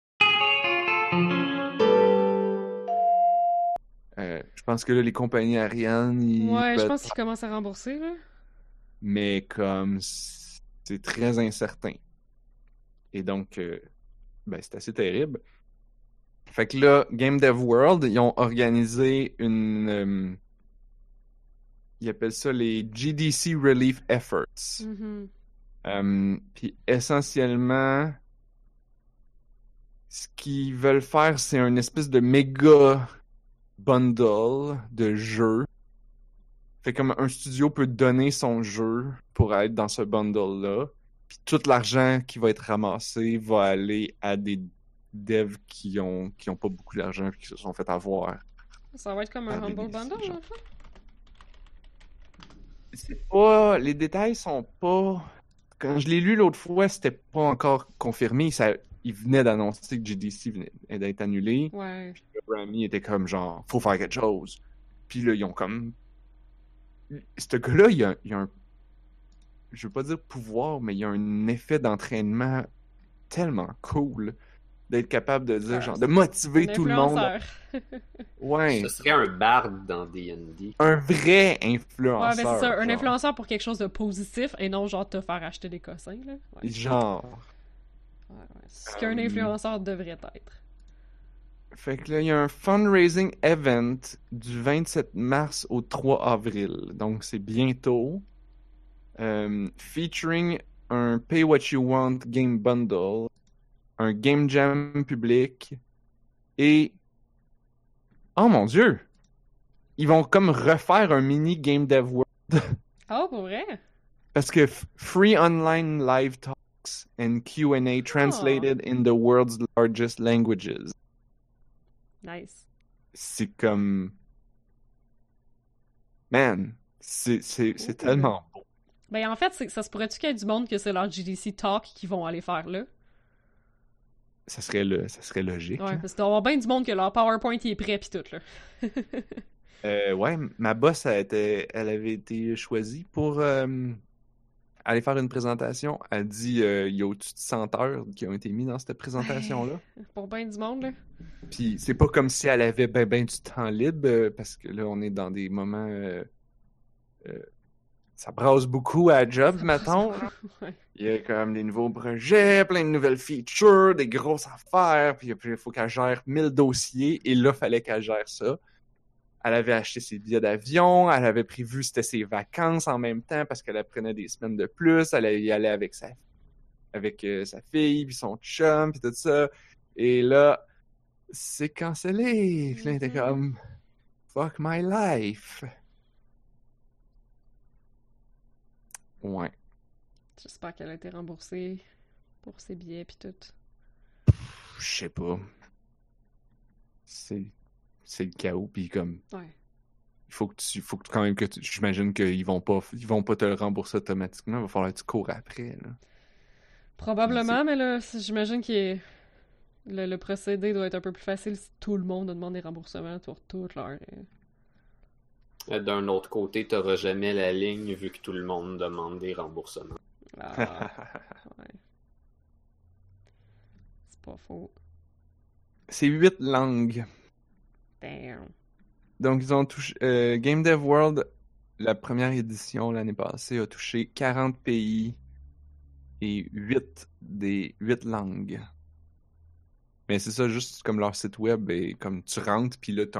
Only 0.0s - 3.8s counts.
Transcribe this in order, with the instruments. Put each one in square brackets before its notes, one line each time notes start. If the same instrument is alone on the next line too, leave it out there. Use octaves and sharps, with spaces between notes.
[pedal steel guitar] G#4
C#5
F4
A4
F3
C#4
[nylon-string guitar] G3 G4 A4 B4
[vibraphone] F5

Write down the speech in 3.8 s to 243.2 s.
Euh, je pense que là, les compagnies aériennes, ils Ouais, je pense qu'ils commencent à rembourser, là. mais comme c'est très incertain. Et donc, euh, ben, c'est assez terrible. Fait que là, Game Dev World, ils ont organisé une. euh, ils appellent ça les GDC Relief Efforts. Mhm. Euh, Puis essentiellement, ce qu'ils veulent faire, c'est un espèce de méga bundle de jeux. Fait comme un studio peut donner son jeu pour être dans ce bundle-là. Puis tout l'argent qui va être ramassé va aller à des devs qui ont qui ont pas beaucoup d'argent puis qui se sont fait avoir. Ça va être comme un Humble Bundle, le fond? C'est pas. Les détails sont pas. Quand je l'ai lu l'autre fois, c'était pas encore confirmé. Ça... Il venait d'annoncer que GDC venait d'être annulé. Ouais. Le Grammy était comme genre, faut faire quelque chose. Puis là, ils ont comme. Ce gars-là, il il a un. Je veux pas dire pouvoir, mais il a un effet d'entraînement tellement cool d'être capable de dire, genre, de motiver tout le monde. influenceur. Ouais. Ce serait un barde dans D&D. Un vrai Ouais, influenceur. mais c'est ça, un genre. influenceur pour quelque chose de positif et non genre te faire acheter des cossins, là. Ouais. Genre. Ouais, ouais. Ce qu'un Euh, influenceur devrait être. Fait que là, il y a un fundraising event du 27 mars au 3 avril. Donc, c'est bientôt. Euh, featuring un Pay What You Want Game Bundle, un Game Jam public et. Oh mon dieu! Ils vont comme refaire un mini Game Dev World. Oh, pour vrai? Parce que free online live talks and QA translated in the world's largest languages. Nice. c'est comme. Man, c'est tellement. Ben, en fait, ça se pourrait-tu qu'il y ait du monde que c'est leur GDC Talk qui vont aller faire là? Ça serait, le, ça serait logique. Ouais, là. parce qu'il doit y avoir bien du monde que leur PowerPoint il est prêt pis tout, là. Euh, ouais, ma boss, elle, était, elle avait été choisie pour euh, aller faire une présentation. Elle dit euh, il y a au-dessus de 100 heures qui ont été mis dans cette présentation-là. Pour bien du monde, là. Puis c'est pas comme si elle avait ben ben du temps libre, euh, parce que là, on est dans des moments. Ça brasse beaucoup à job, mettons. Ouais. Il y a comme des nouveaux projets, plein de nouvelles features, des grosses affaires, puis il faut qu'elle gère 1000 dossiers, et là, fallait qu'elle gère ça. Elle avait acheté ses billets d'avion, elle avait prévu, c'était ses vacances en même temps, parce qu'elle prenait des semaines de plus, elle allait y aller avec sa, avec, euh, sa fille, puis son chum, puis tout ça. Et là, c'est cancellé. Puis là, était Mhm. comme, fuck my life. Ouais. J'espère qu'elle a été remboursée pour ses billets pis tout. Je sais pas. C'est c'est le chaos puis comme Ouais. il faut que tu faut que quand même que tu- j'imagine qu'ils vont pas ils vont pas te le rembourser automatiquement, il va falloir que tu cours après là. Probablement, mais là, j'imagine que le, le procédé doit être un peu plus facile si tout le monde demande des remboursements pour toute leur. D'un autre côté, t'auras jamais la ligne vu que tout le monde demande des remboursements. ah, ouais. C'est pas faux. c'est huit langues. Damn. Donc ils ont touché euh, Game Dev World la première édition l'année passée a touché 40 pays et 8 des 8 langues. Mais c'est ça juste comme leur site web et comme tu rentres puis là t'as